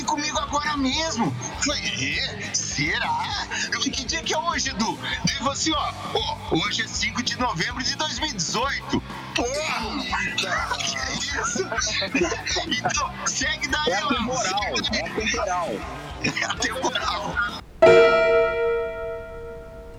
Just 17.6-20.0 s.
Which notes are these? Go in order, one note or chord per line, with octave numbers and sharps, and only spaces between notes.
A#4 E5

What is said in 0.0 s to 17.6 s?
comigo agora mesmo. Eu falei, é? Será? Eu falei, que dia que é hoje, Edu? Ele falou assim, ó, ó, hoje é 5 de novembro de 2018. Porra! Que é isso? Então, segue daí, É temporal, é temporal. É atemporal.